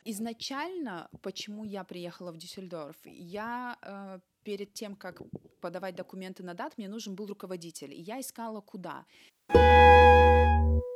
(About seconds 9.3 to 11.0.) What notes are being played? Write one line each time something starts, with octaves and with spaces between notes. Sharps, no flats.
D#2 B4 G#5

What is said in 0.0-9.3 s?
Изначально, почему я приехала в Дюссельдорф, я э, перед тем, как подавать документы на дат, мне нужен был руководитель, и я искала куда.